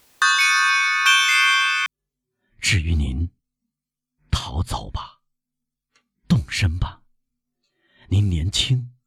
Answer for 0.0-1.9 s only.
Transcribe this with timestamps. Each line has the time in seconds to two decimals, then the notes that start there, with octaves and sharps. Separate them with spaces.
0.22 C#6 D#6 F#6 G6 A6
0.39 C#7 D#7
1.06 C#6 F#6 G6 D7 E7 G7
1.29 C7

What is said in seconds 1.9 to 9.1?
至于您，逃走吧，动身吧，您年轻、